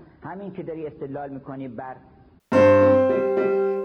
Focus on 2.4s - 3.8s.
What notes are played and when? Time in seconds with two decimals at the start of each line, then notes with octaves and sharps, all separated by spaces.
2.52 G2 C5
2.81 C4
3.09 G3
3.37 G3